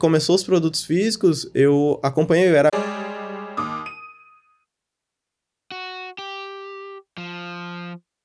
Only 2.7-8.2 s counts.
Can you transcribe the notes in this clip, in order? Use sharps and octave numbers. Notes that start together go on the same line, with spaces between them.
G3 G#3 G#4 C#5 D5
D#2 D6 D#6
D#7
F#4
G4
F3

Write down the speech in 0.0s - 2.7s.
começou os produtos físicos, eu acompanhei, eu era